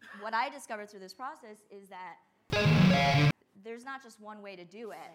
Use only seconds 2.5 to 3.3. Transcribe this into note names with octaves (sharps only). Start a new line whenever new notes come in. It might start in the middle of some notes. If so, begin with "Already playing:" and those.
G#4 D#5
D#2
F#3 G#4
C#5 F5
D3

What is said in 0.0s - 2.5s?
what I discovered through this process is that